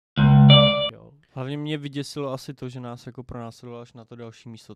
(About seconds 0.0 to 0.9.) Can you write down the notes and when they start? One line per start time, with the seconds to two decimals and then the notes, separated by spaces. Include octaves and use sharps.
0.17 C#2
0.50 D5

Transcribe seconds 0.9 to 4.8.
Jo. Hlavně mě vyděsilo asi to, že nás jako pronásledoval až na to další místo.